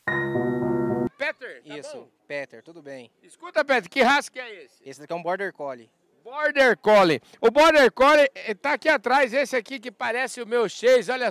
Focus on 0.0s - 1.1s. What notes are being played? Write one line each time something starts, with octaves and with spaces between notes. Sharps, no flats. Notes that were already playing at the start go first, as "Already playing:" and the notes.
C#2 A#6
B2
C#2
B2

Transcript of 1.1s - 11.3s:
Peter? Tá Isso, bom? Peter, tudo bem. Escuta, Peter, que raça que é esse? Esse daqui é um Border Collie. Border Collie. O Border Collie eh, tá aqui atrás, esse aqui que parece o meu Chase, olha